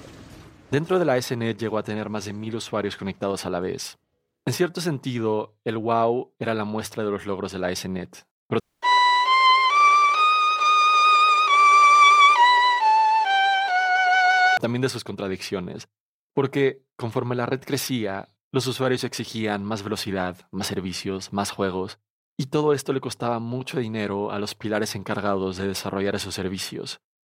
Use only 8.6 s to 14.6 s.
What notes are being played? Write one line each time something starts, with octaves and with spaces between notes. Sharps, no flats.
B5
C6
D6
D#6
D#6
D6
B5
A5
G5
F#5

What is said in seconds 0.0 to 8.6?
Dentro de la SNET llegó a tener más de mil usuarios conectados a la vez. En cierto sentido, el WoW era la muestra de los logros de la SNET, pero